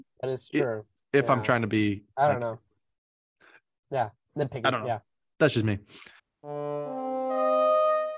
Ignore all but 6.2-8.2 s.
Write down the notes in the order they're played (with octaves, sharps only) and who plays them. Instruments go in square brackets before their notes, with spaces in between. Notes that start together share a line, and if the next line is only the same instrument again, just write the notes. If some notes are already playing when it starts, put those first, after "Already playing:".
[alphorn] D3
C4
[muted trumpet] D#5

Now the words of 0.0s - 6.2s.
that is true. It, if yeah. I'm trying to be I don't like, know. Yeah. Nitpicking. I don't know. Yeah. That's just me.